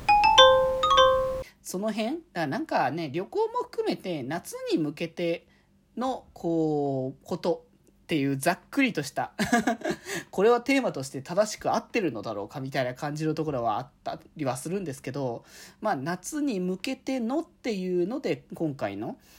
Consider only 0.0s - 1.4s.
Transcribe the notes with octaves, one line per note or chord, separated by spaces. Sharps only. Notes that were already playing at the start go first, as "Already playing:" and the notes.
G#5
A5
C5 C6
D#6
C#6
C5 C6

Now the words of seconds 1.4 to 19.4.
その辺だなんかね、旅行も含めて夏に向けての、こう、ことっていうざっくりとしたこれはテーマとして正しく合ってるのだろうかみたいな感じのところはあったりはするんですけど、まあ夏に向けてのっていうので今回の、